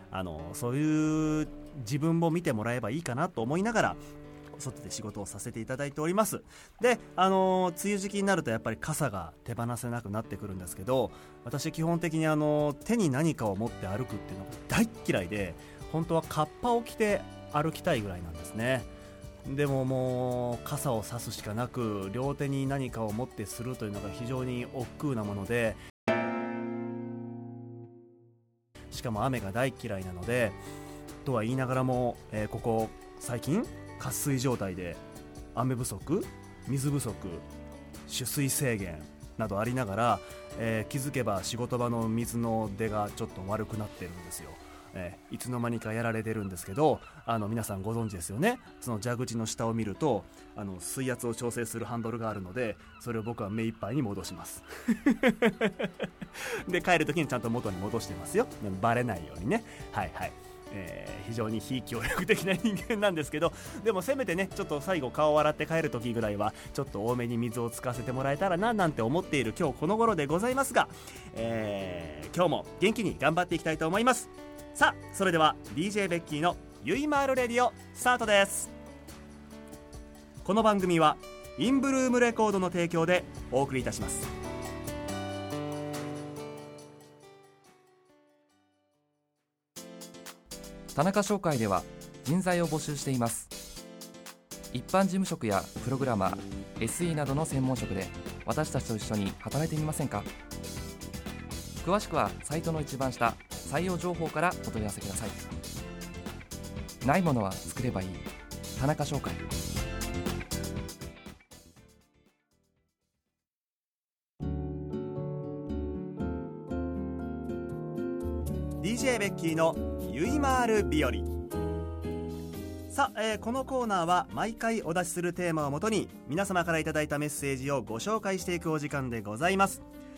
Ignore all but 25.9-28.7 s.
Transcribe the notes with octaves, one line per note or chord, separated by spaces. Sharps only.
A#2 C4 D5 E5